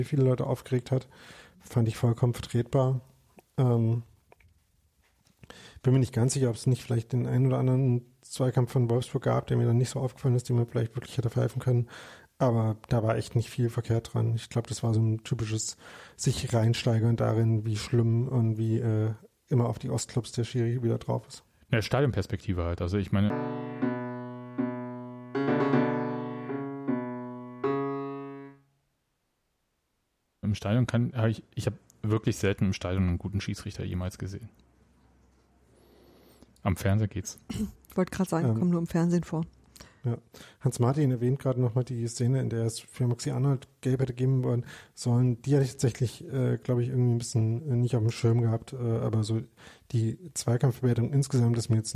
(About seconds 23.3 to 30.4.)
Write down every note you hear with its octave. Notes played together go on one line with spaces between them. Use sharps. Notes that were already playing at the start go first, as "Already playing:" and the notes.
Already playing: B2 D3
B2
B2
C#3
B2 D3
C#3
B2 D3
C#3
B2
C#3